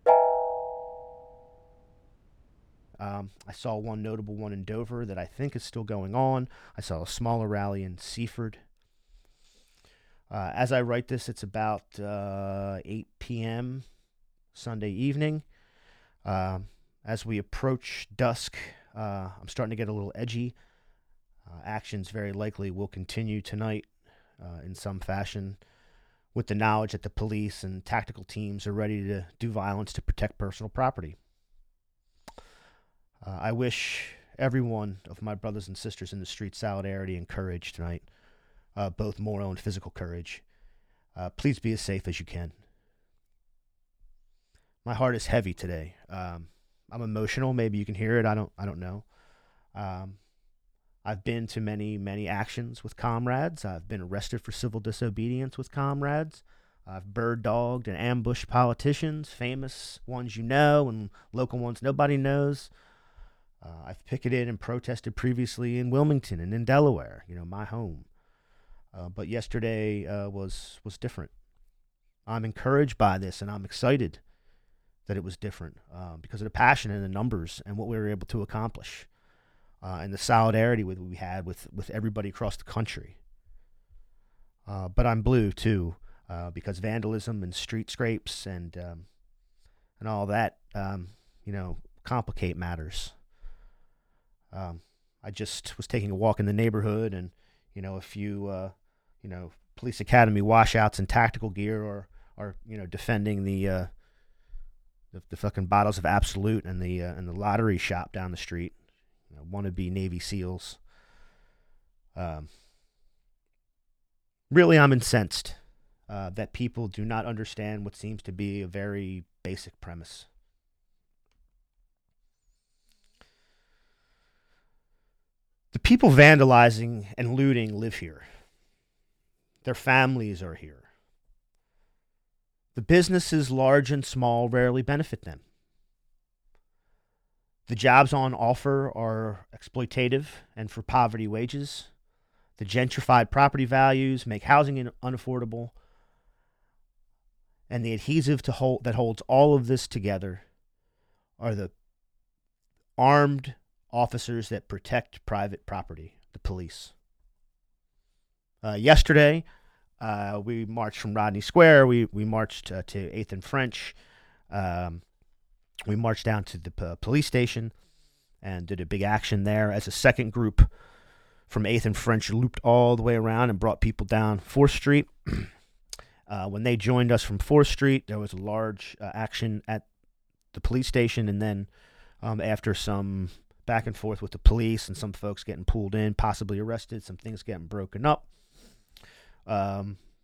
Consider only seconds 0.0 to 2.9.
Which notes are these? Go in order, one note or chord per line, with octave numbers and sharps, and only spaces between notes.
B4 D#5 E5 G5 G#5 A#5